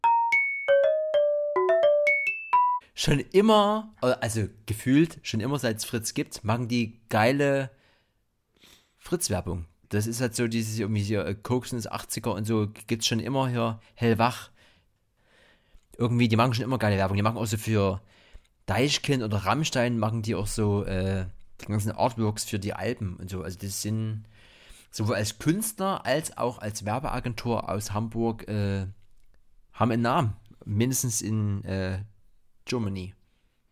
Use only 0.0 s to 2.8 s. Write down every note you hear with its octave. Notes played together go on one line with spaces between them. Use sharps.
A#5
C#7
C#5
D#5
D5
F#4
E5
D5
C#7
E7
B5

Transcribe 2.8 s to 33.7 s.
schon immer, also gefühlt schon immer seit es Fritz gibt, machen die geile Fritz-Werbung. Das ist halt so dieses irgendwie hier äh, Koksen des 80er und so gibt's schon immer hier hellwach. Irgendwie, die machen schon immer geile Werbung. Die machen auch so für Deichkind oder Rammstein machen die auch so äh, die ganzen Artworks für die Alben und so. Also das sind sowohl als Künstler als auch als Werbeagentur aus Hamburg äh, haben einen Namen. Mindestens in äh, Germany.